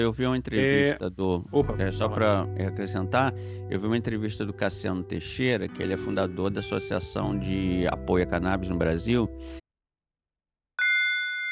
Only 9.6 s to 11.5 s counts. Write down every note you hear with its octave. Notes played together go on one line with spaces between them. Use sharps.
F#6 C7